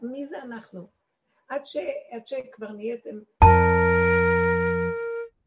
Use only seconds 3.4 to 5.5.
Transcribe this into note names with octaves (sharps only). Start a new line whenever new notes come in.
F2 A#4 A5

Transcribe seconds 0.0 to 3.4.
מי זה אנחנו? עד, ש, עד שכבר נהייתם,